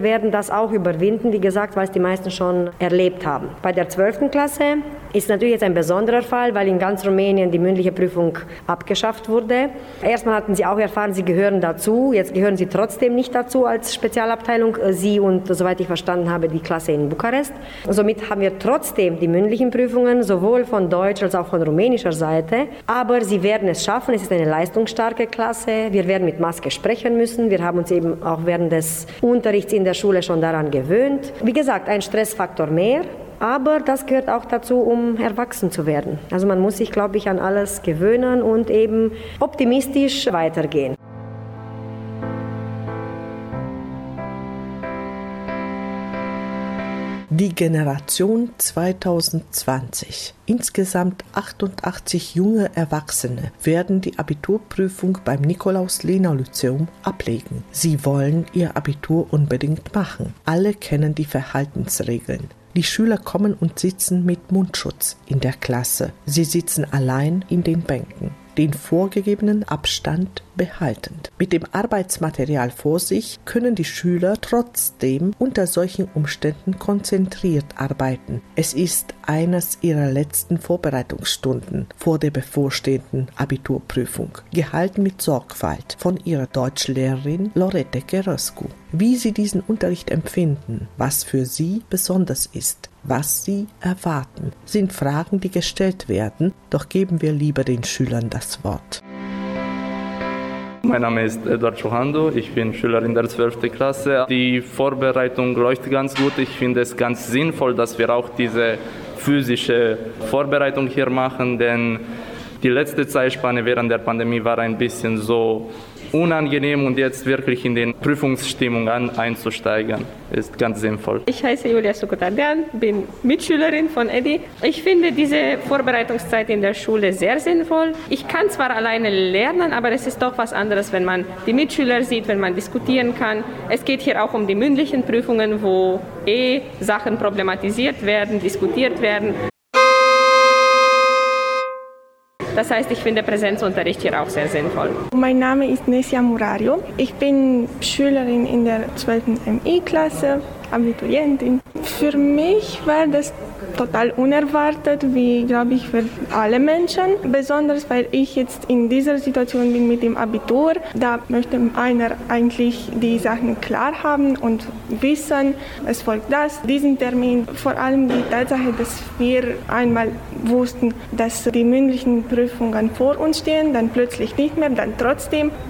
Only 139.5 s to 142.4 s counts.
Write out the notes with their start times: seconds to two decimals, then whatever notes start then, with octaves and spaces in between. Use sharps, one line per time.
139.74 C5 D#6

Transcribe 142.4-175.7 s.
Das heißt, ich finde Präsenzunterricht hier auch sehr sinnvoll. Mein Name ist Nesia Murario. Ich bin Schülerin in der 12. MI-Klasse, Abiturientin. Für mich war das total unerwartet, wie glaube ich für alle Menschen. Besonders weil ich jetzt in dieser Situation bin mit dem Abitur. Da möchte einer eigentlich die Sachen klar haben und wissen, es folgt das, diesen Termin. Vor allem die Tatsache, dass wir einmal wussten, dass die mündlichen Prüfungen vor uns stehen, dann plötzlich nicht mehr, dann trotzdem.